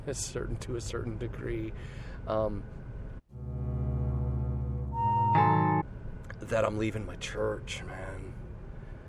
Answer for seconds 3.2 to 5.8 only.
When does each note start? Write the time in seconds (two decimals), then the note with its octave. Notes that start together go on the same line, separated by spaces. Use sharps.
3.33 C#2 B2
4.93 G#2 B2 A#5
5.35 D#3 F#3 A4 G#5 C6